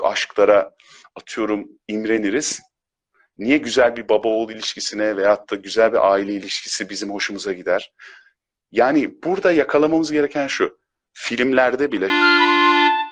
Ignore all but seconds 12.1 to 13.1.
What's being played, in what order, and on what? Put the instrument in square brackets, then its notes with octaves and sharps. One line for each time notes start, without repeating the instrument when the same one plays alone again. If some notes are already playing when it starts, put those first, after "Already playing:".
Already playing: [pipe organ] D4 F4
[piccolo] F6
B5
C6
A5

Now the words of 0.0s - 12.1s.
aşklara atıyorum imreniriz? Niye güzel bir baba oğul ilişkisine veyahut da güzel bir aile ilişkisi bizim hoşumuza gider? Yani burada yakalamamız gereken şu. Filmlerde bile,